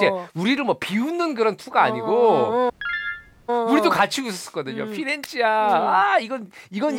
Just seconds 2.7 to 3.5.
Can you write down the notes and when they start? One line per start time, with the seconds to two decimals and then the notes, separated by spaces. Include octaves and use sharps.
2.81 G#6
2.85 F6
2.89 C7
2.93 A6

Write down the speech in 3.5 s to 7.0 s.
어. 우리도 같이 웃었거든요. 음. 피렌치아 음. 아 이건 이건 음.